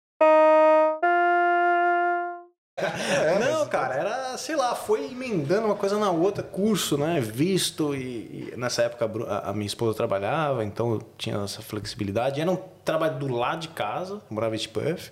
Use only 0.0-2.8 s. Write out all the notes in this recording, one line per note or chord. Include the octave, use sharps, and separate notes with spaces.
D#4
F4